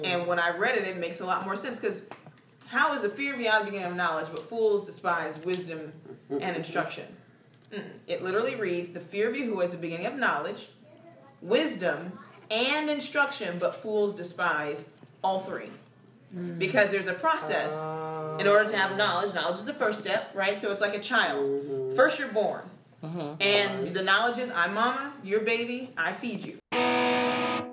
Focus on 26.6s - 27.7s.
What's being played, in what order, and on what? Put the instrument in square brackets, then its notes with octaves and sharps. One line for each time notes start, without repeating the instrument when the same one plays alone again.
[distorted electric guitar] A2 D#4 [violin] B3 E4